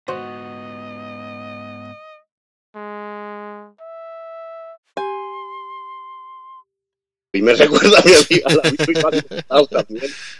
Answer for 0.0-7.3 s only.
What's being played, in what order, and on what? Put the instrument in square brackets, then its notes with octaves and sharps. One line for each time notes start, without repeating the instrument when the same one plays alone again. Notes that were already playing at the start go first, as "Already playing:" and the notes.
[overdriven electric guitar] G#2 B3 [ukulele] F#4 [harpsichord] C5 [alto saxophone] D#5
[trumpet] G#3
E5
[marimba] G4 [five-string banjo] G#5 [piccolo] C6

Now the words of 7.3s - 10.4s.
Y me recuerda a mi amigo, al amigo Iván de Palau también.